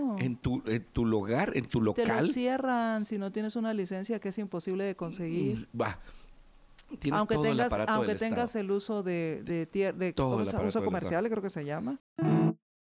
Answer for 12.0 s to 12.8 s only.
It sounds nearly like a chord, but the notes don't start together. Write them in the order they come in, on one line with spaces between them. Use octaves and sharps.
E4 D#3 F#4 A3 E3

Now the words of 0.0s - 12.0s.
en tu, en tu lugar, en tu local. Te lo cierran si no tienes una licencia que es imposible de conseguir. Mm, va. aunque tengas, aunque tengas el uso de, de, de, uso comercial, creo que se llama.